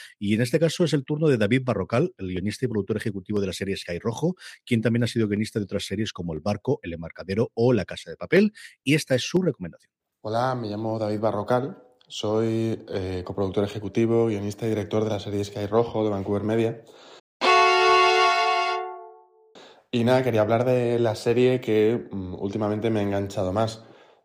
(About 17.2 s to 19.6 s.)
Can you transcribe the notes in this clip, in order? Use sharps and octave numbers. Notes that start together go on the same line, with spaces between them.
F#4 A4 F5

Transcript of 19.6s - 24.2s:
Y nada, quería hablar de la serie que mm, últimamente me ha enganchado más.